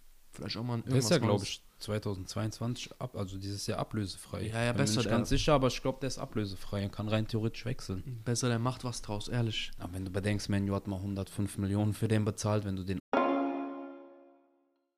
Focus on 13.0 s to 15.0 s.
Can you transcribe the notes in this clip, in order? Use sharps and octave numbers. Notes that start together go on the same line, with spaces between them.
C#4 F4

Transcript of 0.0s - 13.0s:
Vielleicht auch mal Der ist ja, glaube ich, 2022 ab, also dieses Jahr ablösefrei. Ja, ja, Bin besser, nicht der- ganz sicher, aber ich glaube, der ist ablösefrei und kann rein theoretisch wechseln. Besser, der macht was draus, ehrlich. Aber wenn du bedenkst, Menu hat mal 105 Millionen für den bezahlt, wenn du den